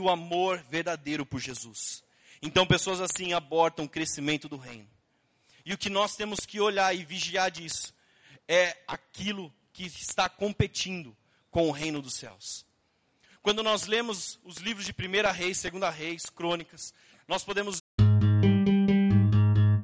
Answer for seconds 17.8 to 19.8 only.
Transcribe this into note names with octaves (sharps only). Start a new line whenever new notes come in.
G#2
G#2
G3
G3
G3
G#2
G#2
G#2